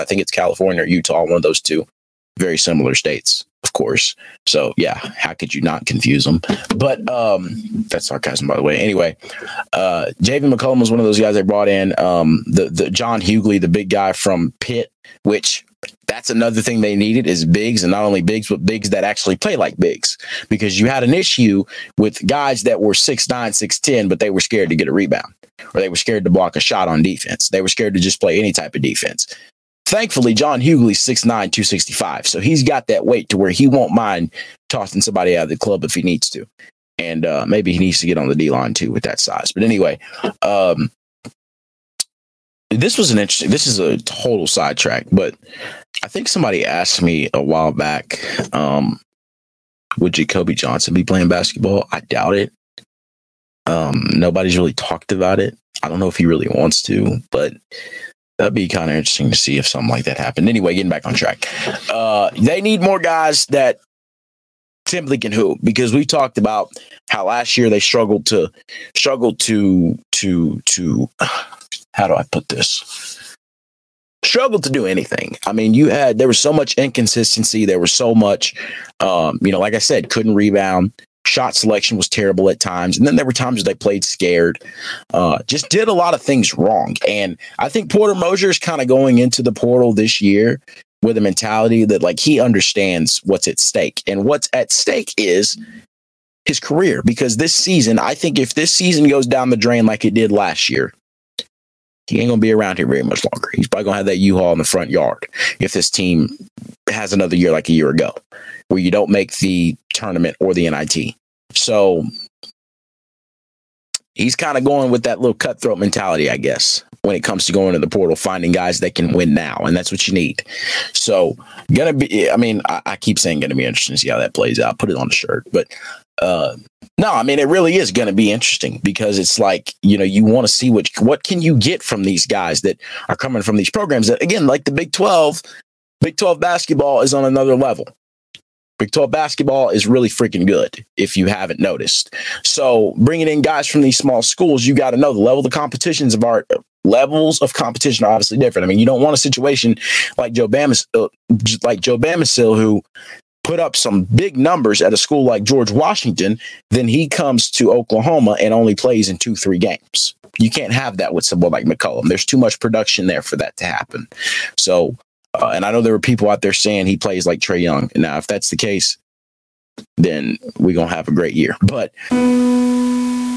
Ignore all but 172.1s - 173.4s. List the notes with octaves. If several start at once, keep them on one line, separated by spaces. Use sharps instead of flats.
B3